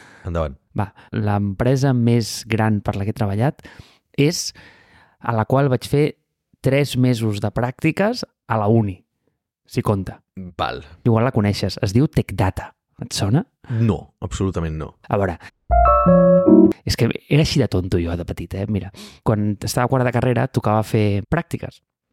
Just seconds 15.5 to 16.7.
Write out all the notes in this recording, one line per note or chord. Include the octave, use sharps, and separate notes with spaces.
A#1 E5 F5
D5 C#6 E6
F3 C#5
G3 A#3 D#4 E4 F#4